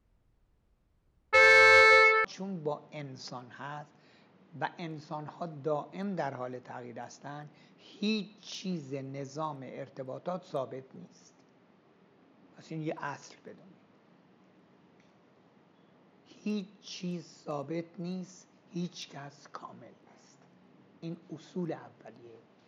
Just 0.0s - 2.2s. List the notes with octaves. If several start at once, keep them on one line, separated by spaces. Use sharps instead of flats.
A4 C5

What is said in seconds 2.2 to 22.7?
چون با انسان هست و انسان ها دائم در حال تغییر هستند هیچ چیز نظام ارتباطات ثابت نیست. پس این یه اصل بدونید. هیچ چیز ثابت نیست هیچ کس کامل نیست. این اصول اولیه